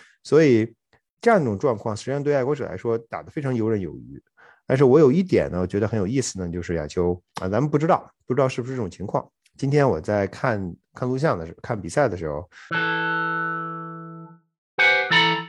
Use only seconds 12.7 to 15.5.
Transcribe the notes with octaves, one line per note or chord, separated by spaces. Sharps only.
E3 A4
G4 B4 C5 F#5 G#5
E3 E4 A4 A#5 B5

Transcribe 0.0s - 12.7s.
所以这样一种状况实际上对爱国者来说打得非常游刃有余。但是我有一点呢，我觉得很有意思呢，就是亚秋啊，咱们不知道不知道是不是这种情况。今天我在看看录像的时候，看比赛的时候，